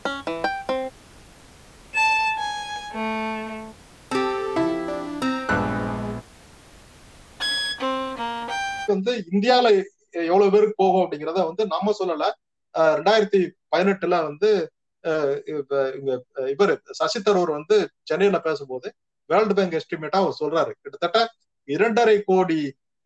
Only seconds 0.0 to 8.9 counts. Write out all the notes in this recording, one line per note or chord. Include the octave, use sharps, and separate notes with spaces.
C#4
E3
G5
C4
A5 E7
G#5
A3
C4 G4 A4
F3 E4
D4
C4 A#5
A#1 G2 G#3 B3 E6 F#6
G#6
C4
A#3
G5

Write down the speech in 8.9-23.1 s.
வந்து இந்தியால எவ்வளவு பேருக்கு போகும் அப்படிங்கிறத வந்து நம்ம சொல்லல. ரெண்டாயிரத்தி பதினெட்டுல வந்து இங்க இவர் சசி தரூர் வந்து சென்னையில பேசும்போது வேர்ல்டு பேங்க் எஸ்டிமேட்டா அவர் சொல்றாரு. கிட்டத்தட்ட இரண்டரை கோடி